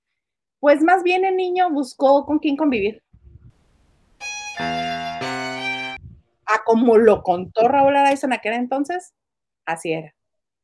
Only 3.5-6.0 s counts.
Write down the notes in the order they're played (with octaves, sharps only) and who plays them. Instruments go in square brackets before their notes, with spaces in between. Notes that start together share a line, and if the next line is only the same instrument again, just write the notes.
[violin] G#5
[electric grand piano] E2 A6 [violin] F5
[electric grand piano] C3 [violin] F#5
[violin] G5